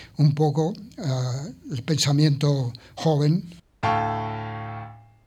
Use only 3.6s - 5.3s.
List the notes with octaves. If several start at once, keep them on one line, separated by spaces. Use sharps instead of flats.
D2 A2 F5 G5 A5 C#6